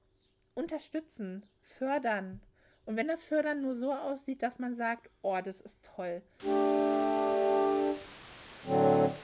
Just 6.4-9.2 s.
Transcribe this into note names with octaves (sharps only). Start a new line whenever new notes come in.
A3 D4 G4
A2 D3 F#3 C4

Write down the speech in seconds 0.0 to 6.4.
Unterstützen, fördern. Und wenn das Fördern nur so aussieht, dass man sagt, oh, das ist toll,